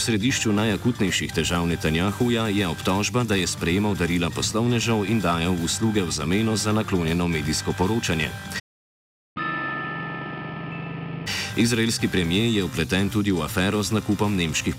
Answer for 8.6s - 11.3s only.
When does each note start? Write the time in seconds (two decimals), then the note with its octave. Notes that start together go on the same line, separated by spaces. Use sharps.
9.37 C#2 E3 D#6 E6 A6
10.72 E7